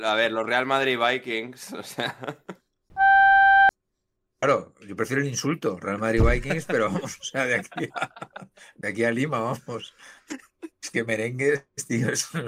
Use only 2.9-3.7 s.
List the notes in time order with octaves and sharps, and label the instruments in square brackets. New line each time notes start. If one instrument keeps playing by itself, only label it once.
[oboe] G5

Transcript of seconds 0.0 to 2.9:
A ver, los Real Madrid Vikings, o sea.